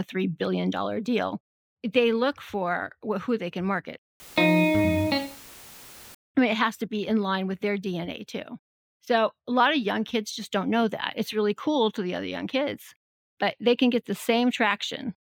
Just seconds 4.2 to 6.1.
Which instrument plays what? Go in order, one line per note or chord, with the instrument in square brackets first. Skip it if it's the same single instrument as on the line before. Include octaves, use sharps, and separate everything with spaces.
[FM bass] F3 [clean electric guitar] D#4
[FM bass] G#2
F2
F#2
G#2
[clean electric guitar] C#4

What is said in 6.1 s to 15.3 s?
I mean, it has to be in line with their DNA too. So a lot of young kids just don't know that. It's really cool to the other young kids, but they can get the same traction